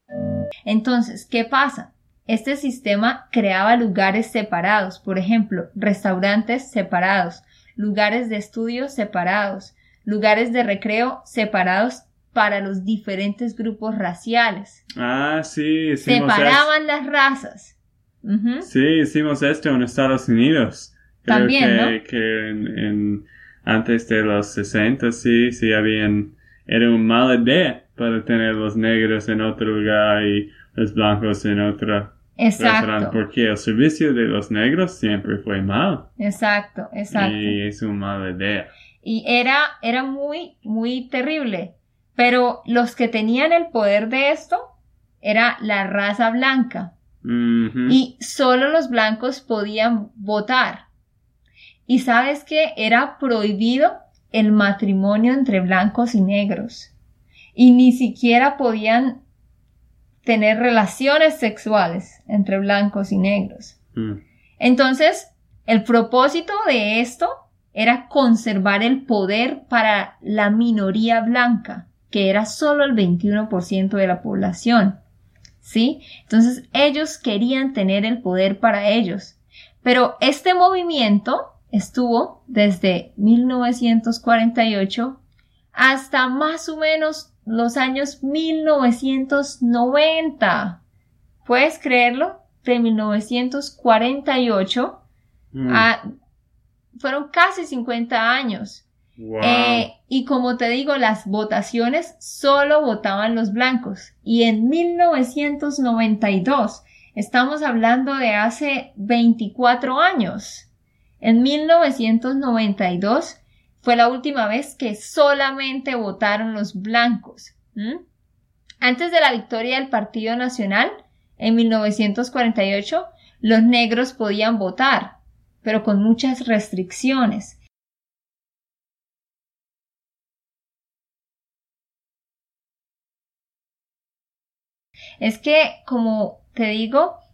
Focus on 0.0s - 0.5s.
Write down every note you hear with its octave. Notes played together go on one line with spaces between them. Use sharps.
G2 D#3 G#3 B3 D5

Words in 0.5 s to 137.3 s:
Entonces, ¿qué pasa? Este sistema creaba lugares separados, por ejemplo, restaurantes separados, lugares de estudio separados, lugares de recreo separados para los diferentes grupos raciales. Ah, sí, Separaban las razas. Ujú. Sí, hicimos esto en Estados Unidos. Creo También, que, ¿no? que en, en- antes de los 60, sí, sí habían, era una mala idea para tener los negros en otro lugar y los blancos en otro restaurante, Exacto, porque el servicio de los negros siempre fue mal. exacto, exacto. Y es una mala idea. y era, era muy, muy terrible. Pero los que tenían el poder de esto era la raza blanca y solo los blancos podían votar. Y sabes que era prohibido el matrimonio entre blancos y negros y ni siquiera podían tener relaciones sexuales entre blancos y negros. Mm. Entonces, el propósito de esto era conservar el poder para la minoría blanca, que era solo el 21% de la población. ¿Sí? Entonces, ellos querían tener el poder para ellos. Pero este movimiento estuvo desde 1948 hasta más o menos los años 1990. ¿Puedes creerlo? De 1948 Mm. a- fueron casi 50 años. Wow. Eh, y como te digo, las votaciones solo votaban los blancos. Y en 1992, estamos hablando de hace 24 años. En 1992 fue la última vez que solamente votaron los blancos. Antes de la victoria del Partido Nacional, en 1948, los negros podían votar, pero con muchas restricciones. Es que, como te digo,